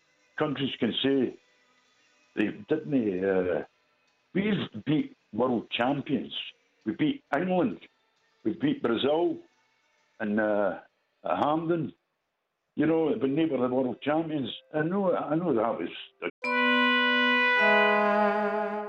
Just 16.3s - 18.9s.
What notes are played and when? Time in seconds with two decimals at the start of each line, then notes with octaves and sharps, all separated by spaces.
16.44 B3 B4 D5 C6
17.59 G#3 E5